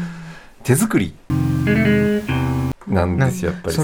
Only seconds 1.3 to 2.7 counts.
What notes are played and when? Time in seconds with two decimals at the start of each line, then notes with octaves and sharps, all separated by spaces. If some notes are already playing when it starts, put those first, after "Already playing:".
Already playing: F2 C3 D#3
1.67 G#3
1.76 A3
1.85 G#3
2.29 E2 C3 E3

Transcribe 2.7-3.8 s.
なんですよやっぱりそ。